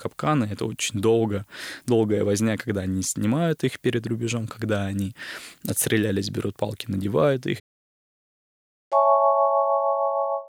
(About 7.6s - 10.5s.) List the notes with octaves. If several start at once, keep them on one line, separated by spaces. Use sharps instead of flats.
C#5 E5 G#5 A5 C#6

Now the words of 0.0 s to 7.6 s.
капканы, это очень долго, долгая возня, когда они снимают их перед рубежом, когда они отстрелялись, берут палки, надевают их.